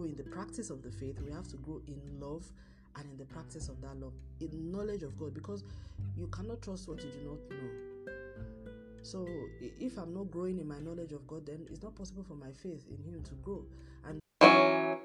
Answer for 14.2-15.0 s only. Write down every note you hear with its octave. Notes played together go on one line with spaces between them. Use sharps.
E3 F#3 C#4